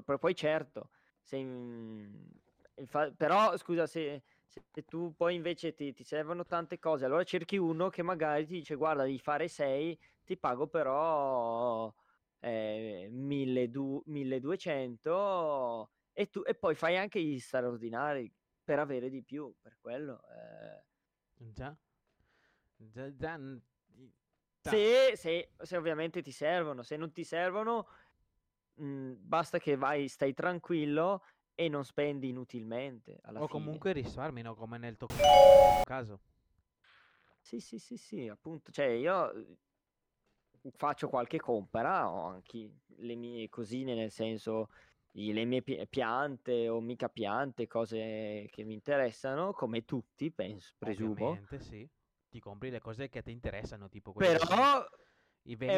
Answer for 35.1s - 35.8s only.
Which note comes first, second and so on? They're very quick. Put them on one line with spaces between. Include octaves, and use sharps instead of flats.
D5 F#5 G#5 C#5